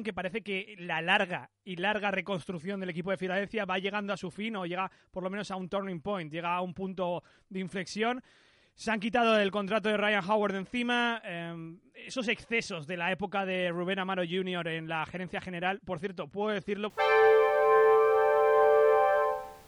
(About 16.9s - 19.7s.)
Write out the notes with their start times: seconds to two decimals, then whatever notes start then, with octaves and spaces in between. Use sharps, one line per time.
16.97 A4 C5 D5 G5